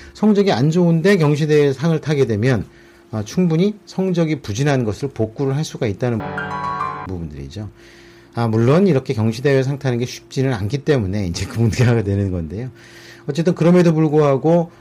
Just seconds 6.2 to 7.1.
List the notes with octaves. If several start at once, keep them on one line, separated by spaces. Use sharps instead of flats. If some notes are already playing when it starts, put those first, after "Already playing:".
Already playing: G1 F#2 D3 G3
F6 G6
B5 C#6
B5 C#6
C6 D6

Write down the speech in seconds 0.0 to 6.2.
성적이 안 좋은데 경시대회 상을 타게 되면 어, 충분히 성적이 부진한 것을 복구를 할 수가 있다는